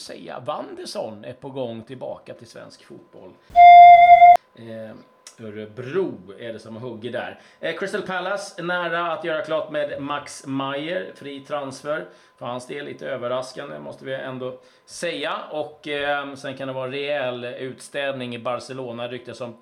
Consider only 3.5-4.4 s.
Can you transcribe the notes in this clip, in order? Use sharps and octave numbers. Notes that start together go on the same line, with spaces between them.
F5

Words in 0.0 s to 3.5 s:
säga, Wanderson är på gång tillbaka till svensk fotboll.